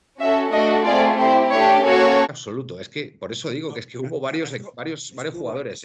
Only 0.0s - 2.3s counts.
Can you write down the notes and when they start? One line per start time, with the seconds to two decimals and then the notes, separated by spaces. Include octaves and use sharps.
0.20 C#4 F#4 A4 E5
0.52 A3 D4 F#4 A4 D#5
0.86 A3 C4 F4 G#4 D5
1.19 C4 E4 G4 C5
1.52 A3 D4 G4 C#5
1.85 A#3 C#4 F#4 A4 C#5